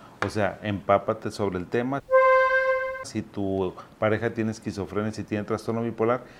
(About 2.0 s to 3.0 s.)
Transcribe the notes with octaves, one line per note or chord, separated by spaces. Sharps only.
C5